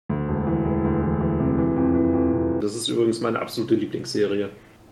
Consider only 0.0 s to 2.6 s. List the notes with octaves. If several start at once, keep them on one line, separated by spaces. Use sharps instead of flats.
D2
E1
E3
E1
D2
E3
E3
C3
E3
F2
E3
F2
C3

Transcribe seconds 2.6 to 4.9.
Das ist übrigens meine absolute Lieblingsserie.